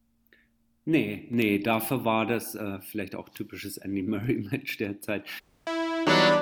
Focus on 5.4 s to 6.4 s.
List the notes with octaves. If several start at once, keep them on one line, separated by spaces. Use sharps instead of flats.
E4
E3 F#3 G3 B3 D4 D#4 C#5 B5